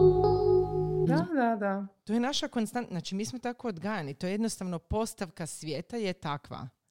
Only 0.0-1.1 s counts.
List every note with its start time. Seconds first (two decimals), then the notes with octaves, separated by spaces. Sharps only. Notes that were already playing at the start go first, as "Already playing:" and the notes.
Already playing: A1 G#2 D#3 F#4 G#4
0.24 G#4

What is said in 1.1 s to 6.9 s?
Da, da, da. To je naša konstantna, znači mi smo tako odgajani, to je jednostavno postavka svijeta je takva.